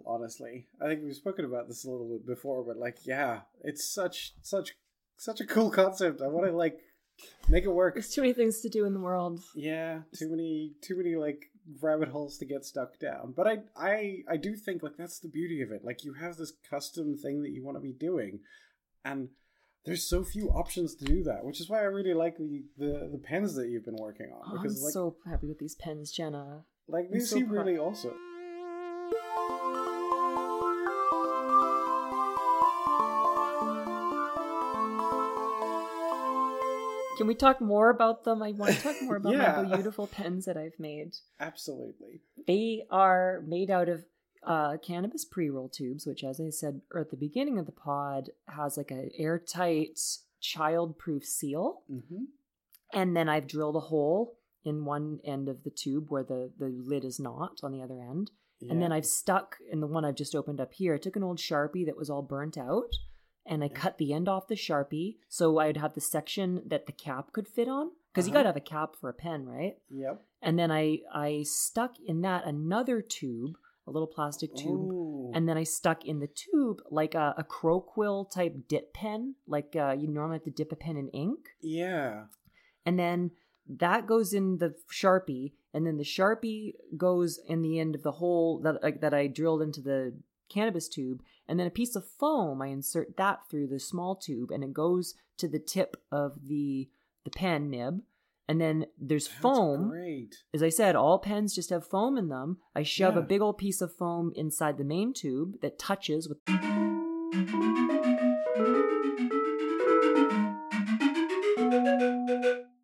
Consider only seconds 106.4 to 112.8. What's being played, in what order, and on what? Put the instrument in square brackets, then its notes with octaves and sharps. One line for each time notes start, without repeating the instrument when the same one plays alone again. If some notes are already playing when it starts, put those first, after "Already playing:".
[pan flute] F#3 [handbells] D#4
[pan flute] G#3 [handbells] D#4
[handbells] E4
[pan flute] F#3
G#3
[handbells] E4
[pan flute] A3 [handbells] F#4
[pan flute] B3
[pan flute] C#4 [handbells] D#5
[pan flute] B3
[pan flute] B3 [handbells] D#5
[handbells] B4
[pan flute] A3
[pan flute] B3 [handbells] A4
[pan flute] C#4 [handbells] G#4
[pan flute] D#4
C#4
B3
[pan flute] C#4 [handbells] A4
[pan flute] D#4
D#4
E4
[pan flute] F#4 [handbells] B4
[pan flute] E4 [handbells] A4
[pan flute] D#4
[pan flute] C#4 [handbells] D#4
[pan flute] G#3
G#3
A3
[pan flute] C#4 [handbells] D#4
[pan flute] E4
F#4
G#4
[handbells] B3 [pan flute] A4
[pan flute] B4
C#5
B4
B4
B4